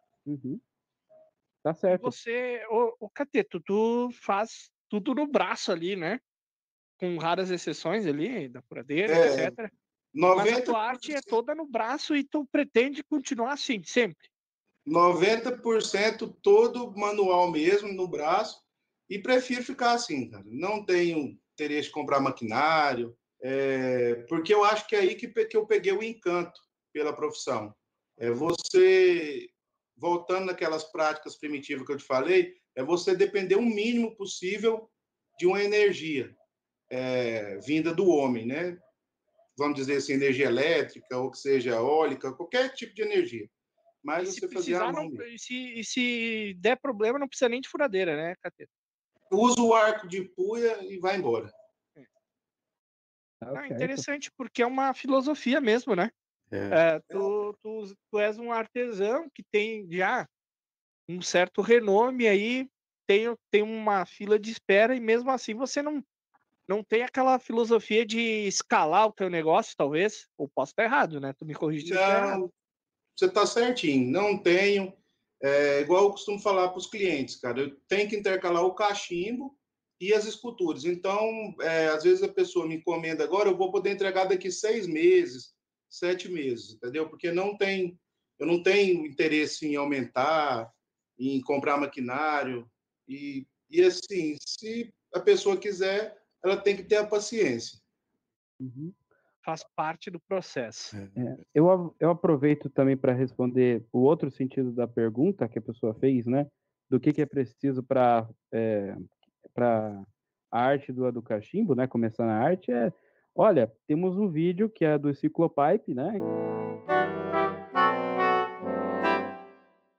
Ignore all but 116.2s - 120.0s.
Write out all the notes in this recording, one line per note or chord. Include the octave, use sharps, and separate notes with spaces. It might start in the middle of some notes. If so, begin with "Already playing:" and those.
Already playing: A2 E3 B3
F#2 E3 G3 D4 F#4
E4 G4
B2 F#3 C4 F#4 A4
F#4 A4
G2 F#3 A3 C4
E4 G4